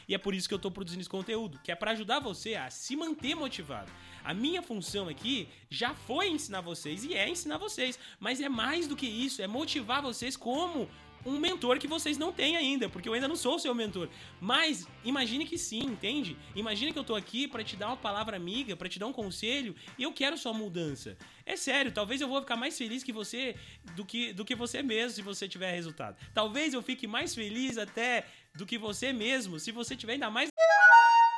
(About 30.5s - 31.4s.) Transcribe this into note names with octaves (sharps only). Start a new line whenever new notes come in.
E5
G#5
F#6
A#5